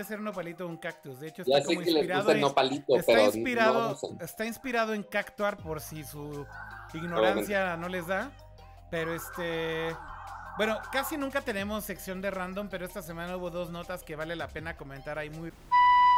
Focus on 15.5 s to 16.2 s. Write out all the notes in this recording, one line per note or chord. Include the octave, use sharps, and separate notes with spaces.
B5